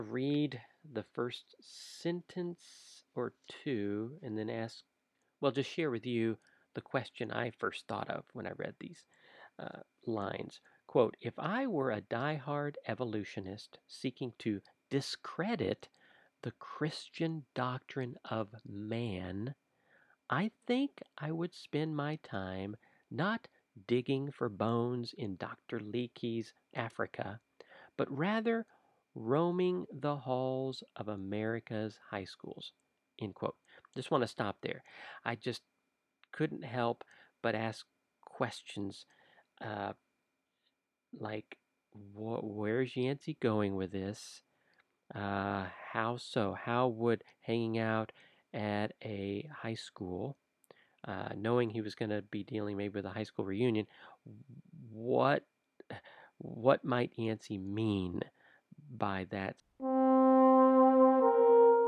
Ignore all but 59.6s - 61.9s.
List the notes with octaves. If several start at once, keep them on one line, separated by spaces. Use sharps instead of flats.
C4
A#4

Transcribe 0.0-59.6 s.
read the first sentence or two and then ask, well, just share with you the question I first thought of when I read these uh, lines. Quote, if I were a die-hard evolutionist seeking to discredit the Christian doctrine of man, I think I would spend my time not digging for bones in Dr. Leakey's Africa, but rather roaming the halls of America's high schools. End quote. Just want to stop there. I just couldn't help but ask questions uh, like wh- where's Yancey going with this? Uh, how so? How would hanging out at a high school, uh, knowing he was going to be dealing maybe with a high school reunion, what what might Yancey mean by that